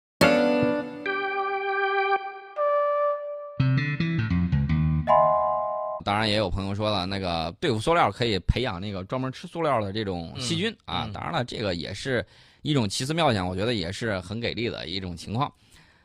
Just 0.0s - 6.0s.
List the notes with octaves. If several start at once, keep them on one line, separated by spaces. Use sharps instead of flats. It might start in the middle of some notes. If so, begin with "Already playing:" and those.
B3 C#4 D4 A4 F5
G4 G5
D5
C3
D3
E3
A2
F2
C#2
D#2
D#5 E5 F#5 G#5 B5 C6